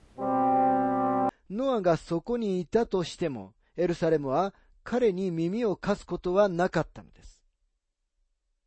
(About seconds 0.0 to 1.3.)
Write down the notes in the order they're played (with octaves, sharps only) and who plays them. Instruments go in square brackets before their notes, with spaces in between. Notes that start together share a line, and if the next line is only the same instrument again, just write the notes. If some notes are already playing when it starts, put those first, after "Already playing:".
[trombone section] B2 G3 C4 G4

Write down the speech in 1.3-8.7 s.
ノアがそこにいたとしても、エルサレムは彼に耳を貸すことはなかったのです。